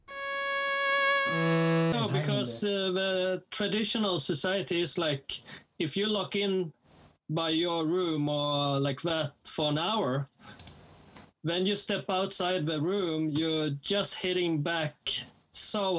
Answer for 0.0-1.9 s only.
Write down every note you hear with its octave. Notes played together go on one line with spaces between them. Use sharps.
C#5
E3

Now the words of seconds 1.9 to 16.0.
saying hang in because uh, the traditional society is like if you lock in by your room or like that for an hour, when you step outside the room, you're just hitting back so